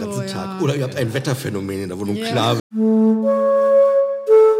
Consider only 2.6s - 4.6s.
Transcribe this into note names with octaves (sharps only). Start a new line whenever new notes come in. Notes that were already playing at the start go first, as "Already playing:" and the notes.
A3
C#5
A4